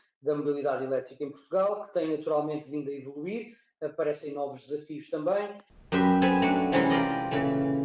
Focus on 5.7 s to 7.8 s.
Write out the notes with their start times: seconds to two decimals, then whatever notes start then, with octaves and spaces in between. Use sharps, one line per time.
5.92 F#2 G4 B4 E5 C6
6.22 B3 C4 A4 G#5 A5 B5
6.42 F#3 A3 D4 F#4
6.72 C3 E3 G#3 C#4 D#4 E4
6.90 F4 G4 A#4 D5 D#5
7.31 A#2 C#3 E3 A3